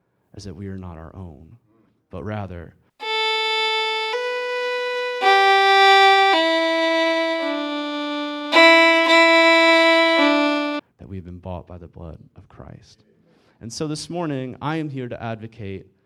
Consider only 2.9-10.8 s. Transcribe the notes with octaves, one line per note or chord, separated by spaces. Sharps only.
A4
B4
G4
E4
D4
E4
E4
D4